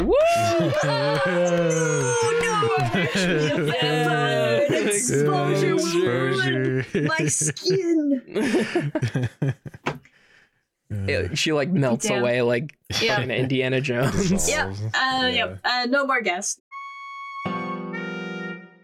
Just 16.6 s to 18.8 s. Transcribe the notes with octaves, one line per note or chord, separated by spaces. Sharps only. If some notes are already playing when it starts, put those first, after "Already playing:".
C#6
F3 G3 B3
A#4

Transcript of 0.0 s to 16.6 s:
Woo! Vampire exposure Exposure. wound my skin. It- she like melts Damn. away like Yeah. fucking Indiana Jones. Yeah. Uh, yeah. Uh, no more guests.